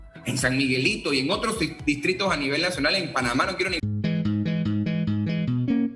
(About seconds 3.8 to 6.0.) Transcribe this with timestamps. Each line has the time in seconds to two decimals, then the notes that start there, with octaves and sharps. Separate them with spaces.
3.83 G#2
4.04 E3 G#3
4.25 G#2
4.45 E3 G#3
4.65 G#2
4.86 E3 G#3
5.07 G#2
5.26 E3 G#3
5.47 B2
5.68 A#3 C#4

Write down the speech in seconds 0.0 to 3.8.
en San Miguelito y en otros distritos a nivel nacional, en Panamá, no quiero ni